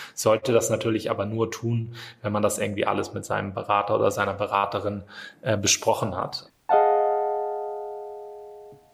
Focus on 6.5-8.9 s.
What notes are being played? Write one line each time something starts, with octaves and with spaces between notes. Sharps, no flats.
G#4 D#5 F5 F#5 A5